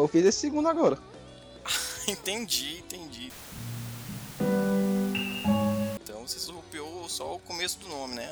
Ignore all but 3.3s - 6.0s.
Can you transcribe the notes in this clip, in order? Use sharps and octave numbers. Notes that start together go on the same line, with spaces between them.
A#2 D3
C3 C4
G3 B3
E7 F7
G#2 C3 C#5 G#5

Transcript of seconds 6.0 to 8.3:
Então você surrupiou só o começo do nome, né?